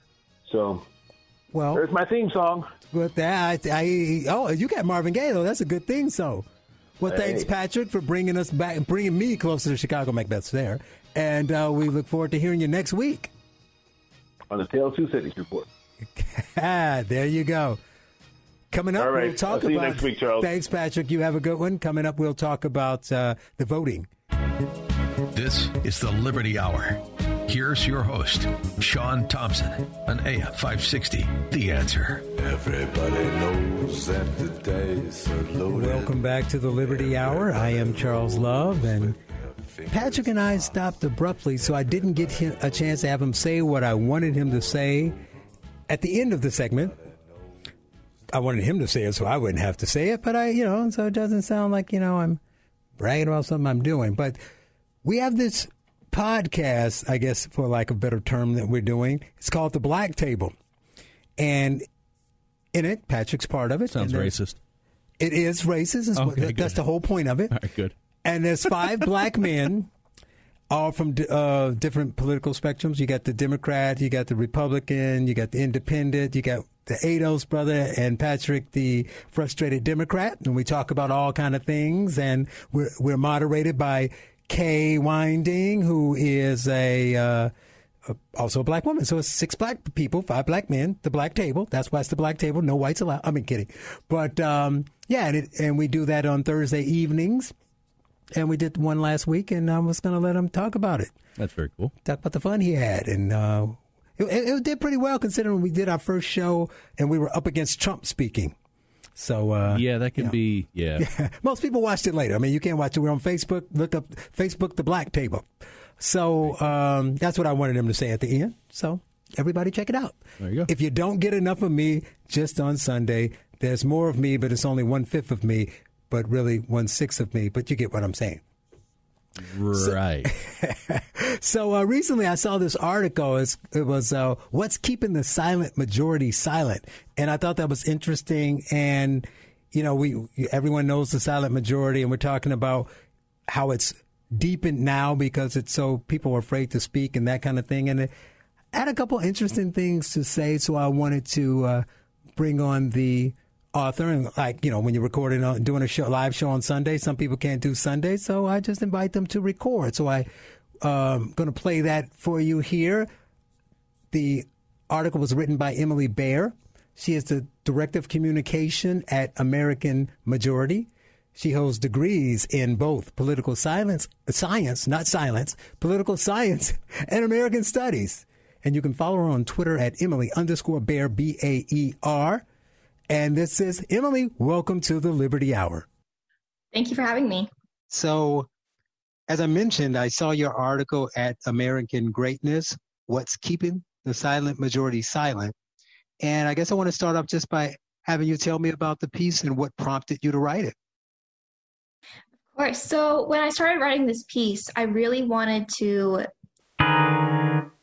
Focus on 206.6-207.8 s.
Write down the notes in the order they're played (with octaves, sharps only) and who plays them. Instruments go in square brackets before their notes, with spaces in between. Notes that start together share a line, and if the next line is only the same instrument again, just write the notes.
[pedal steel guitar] D3 D#3 G#4 A#4 B4